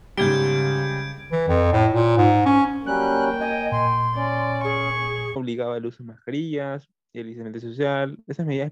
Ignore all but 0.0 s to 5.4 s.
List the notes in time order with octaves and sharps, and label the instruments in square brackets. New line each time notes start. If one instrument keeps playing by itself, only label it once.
[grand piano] G#2 G7 [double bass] C#3 [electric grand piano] G3 [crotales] G6 G#6 D7
[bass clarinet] E3
F2
A2
A#2
G#2
C#4
[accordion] F#3 G3 C#4 [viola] A#3 G5 [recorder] F#6
[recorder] D#5 [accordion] G#5
[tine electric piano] A#2 [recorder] C6
[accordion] C#4 [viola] D5
[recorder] G#4 [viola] C#6